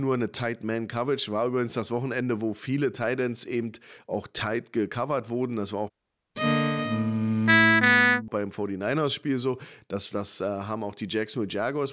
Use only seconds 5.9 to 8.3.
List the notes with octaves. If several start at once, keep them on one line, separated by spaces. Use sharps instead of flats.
D3 A#3 D#5
A2
E4
B3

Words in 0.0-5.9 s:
nur eine Tight Man Coverage. War übrigens das Wochenende, wo viele Titans eben auch tight gecovert wurden. Das war auch